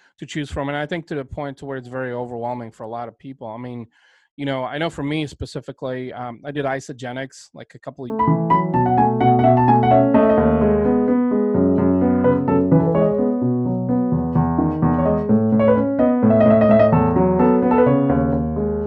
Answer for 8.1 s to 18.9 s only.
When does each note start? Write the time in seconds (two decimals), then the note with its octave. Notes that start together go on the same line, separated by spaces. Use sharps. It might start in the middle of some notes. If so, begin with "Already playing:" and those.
Already playing: A3
8.19 B5
8.27 E3
8.50 F#3 B5
8.74 B2 A5
8.86 F#5
8.97 A3 G#5
9.21 B2 F#5
9.39 F#5
9.44 B2 E5
9.57 A5
9.68 A3 G#5
9.83 F#5
9.91 C#4 E5
10.14 A3 D#5
10.22 E5
10.29 D#5
10.37 D#2
10.61 G#3
10.85 B3
11.08 B3
11.31 G#3
11.55 F#2
11.78 F#2
12.01 B3
12.24 C#3 B4
12.48 F#2 A4
12.71 E3 B4
12.79 A4
12.86 B4
12.95 G#3 C#5
13.02 D#5
13.09 C#5
13.18 B3
13.41 B2
13.65 F#3
13.89 B3
14.12 E2
14.35 E2
14.58 D#3
14.82 E2
14.98 C#5
15.05 G#3 D#5
15.29 A2
15.52 A2
15.59 C#5
15.68 B4
15.76 C#4
15.99 B3 D#5
16.23 A2
16.30 E5
16.40 D#5
16.46 A2 E5
16.61 D#5
16.69 A2 E5
16.79 D#5
16.92 E2 A4
17.16 F#3
17.39 B3 A4
17.62 B3
17.71 A4
17.78 B4
17.86 C#3 C#5
18.09 D#2
18.32 D#2
18.56 G#3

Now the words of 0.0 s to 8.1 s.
to choose from. And I think to the point to where it's very overwhelming for a lot of people. I mean, you know, I know for me specifically, um, I did Isagenix like a couple of